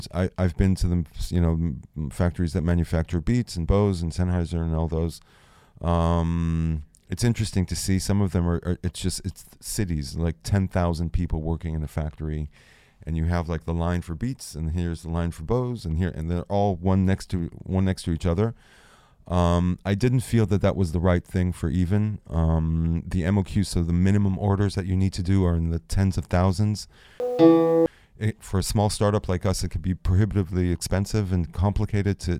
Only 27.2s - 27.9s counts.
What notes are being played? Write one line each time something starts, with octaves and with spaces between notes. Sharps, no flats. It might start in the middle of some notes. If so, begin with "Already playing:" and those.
Already playing: B3
E3